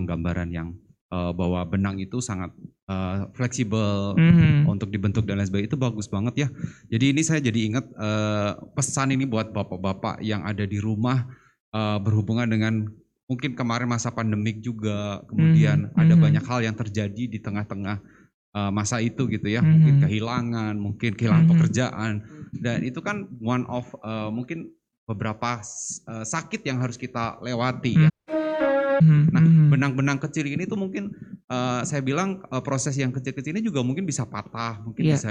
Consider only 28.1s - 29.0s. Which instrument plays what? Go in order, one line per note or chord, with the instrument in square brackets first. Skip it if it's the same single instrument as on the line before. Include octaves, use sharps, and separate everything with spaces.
[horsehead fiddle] D#4
C#4